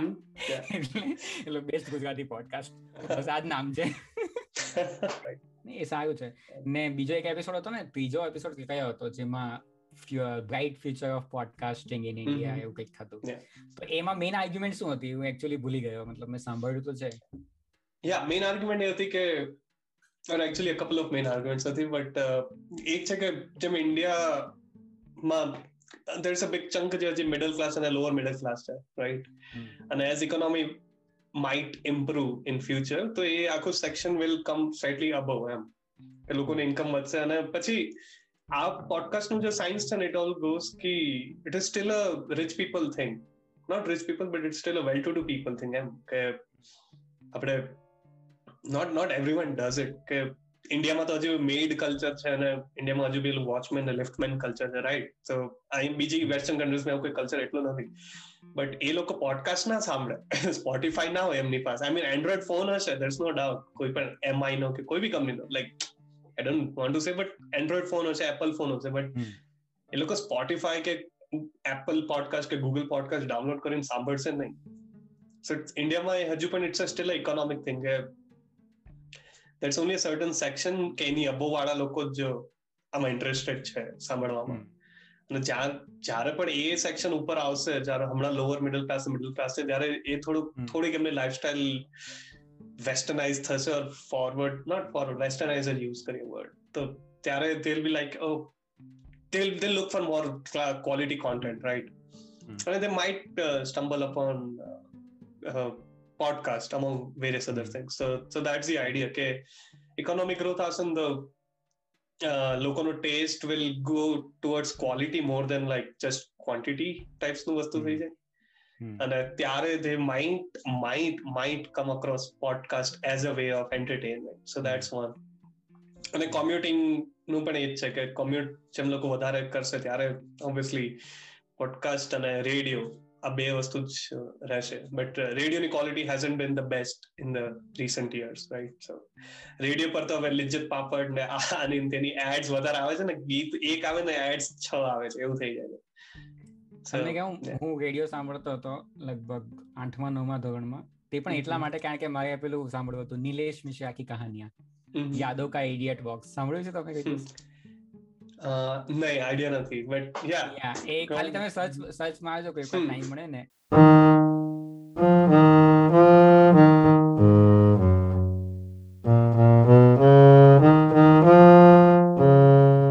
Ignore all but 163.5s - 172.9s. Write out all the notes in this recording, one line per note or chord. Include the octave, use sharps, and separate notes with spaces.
D#3
F3
D#3
F3
D#3
G#2
F#2
A#2
A#2
B2
C#3
D#3
D#3
F3
C#3